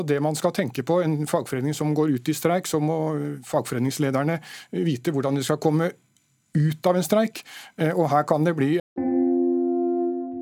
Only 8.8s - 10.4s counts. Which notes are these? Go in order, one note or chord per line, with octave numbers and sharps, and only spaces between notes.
C4 F4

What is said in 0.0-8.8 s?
det man skal tenke på. En fagforening som går ut i streik, så må fagforeningslederne vite hvordan de skal komme ut av en streik. Eh, og Her kan det bli